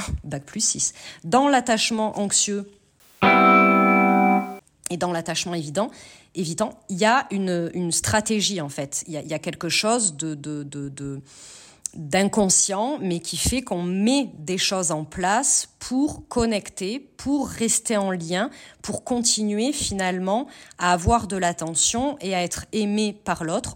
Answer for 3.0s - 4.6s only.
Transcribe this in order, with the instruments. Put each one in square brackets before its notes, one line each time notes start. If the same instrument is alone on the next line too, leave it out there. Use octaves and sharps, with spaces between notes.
[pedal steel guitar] G3 B3 C4 E4